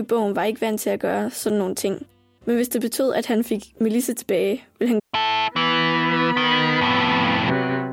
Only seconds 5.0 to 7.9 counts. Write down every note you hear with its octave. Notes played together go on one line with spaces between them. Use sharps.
E4 A4
E3 B3 B5
D#3
F2 A2
C3 F#3 B3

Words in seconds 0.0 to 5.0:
bogen var ikke vant til at gøre sådan nogle ting, men hvis det betød, at han fik Melissa tilbage, ville han